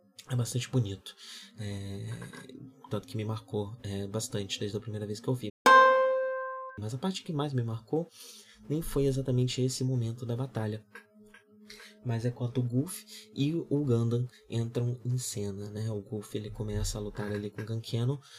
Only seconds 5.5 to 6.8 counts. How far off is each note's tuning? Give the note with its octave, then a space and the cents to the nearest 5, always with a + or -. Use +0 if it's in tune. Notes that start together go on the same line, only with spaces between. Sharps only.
C5 +0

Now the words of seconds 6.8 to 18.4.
Mas a parte que mais me marcou nem foi exatamente esse momento da batalha. mas é quando o Goof e o Gundam entram em cena, né? O Goof ele começa a lutar ali com o Gankeno